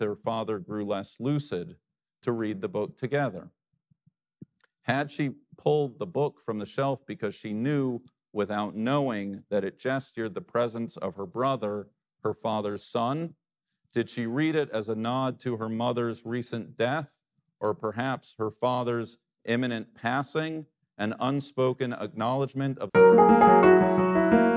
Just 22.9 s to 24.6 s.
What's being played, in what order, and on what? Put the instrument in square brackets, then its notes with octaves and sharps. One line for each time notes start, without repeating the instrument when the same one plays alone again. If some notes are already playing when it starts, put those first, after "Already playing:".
[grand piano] F#3 [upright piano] A#4
[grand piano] A#3
[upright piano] G#4
[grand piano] A#3
[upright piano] G#4
[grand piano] F#3
[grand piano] E4 [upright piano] F#4
[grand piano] F#3
F#3
E4
A#3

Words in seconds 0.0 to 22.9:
her father grew less lucid, to read the book together. Had she pulled the book from the shelf because she knew without knowing that it gestured the presence of her brother, her father's son? Did she read it as a nod to her mother's recent death, or perhaps her father's imminent passing, an unspoken acknowledgement of